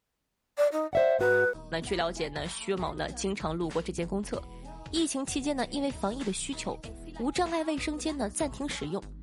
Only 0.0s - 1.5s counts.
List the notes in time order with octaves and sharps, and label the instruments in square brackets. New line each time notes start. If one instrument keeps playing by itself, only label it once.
[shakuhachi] D5
D#4
[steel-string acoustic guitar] C5 E5 F#5 [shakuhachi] D5
[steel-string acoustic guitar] G#2 F#4 A#5 [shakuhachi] B4